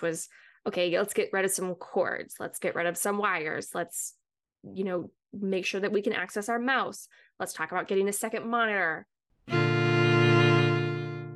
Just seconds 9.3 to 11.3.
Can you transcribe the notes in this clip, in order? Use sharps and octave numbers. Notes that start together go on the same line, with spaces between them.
A#2 D3 F4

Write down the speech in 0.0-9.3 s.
was okay, let's get rid of some cords, let's get rid of some wires, let's, you know, make sure that we can access our mouse. Let's talk about getting a second monitor,